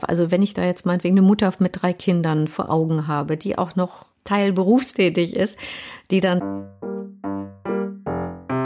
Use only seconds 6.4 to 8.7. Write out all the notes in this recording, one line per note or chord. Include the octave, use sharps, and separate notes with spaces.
G2
G3 A#3
G2
G3 A#3
F1
C3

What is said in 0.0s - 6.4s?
also wenn ich da jetzt meinetwegen eine Mutter mit drei Kindern vor Augen habe, die auch noch Teil berufstätig ist, die dann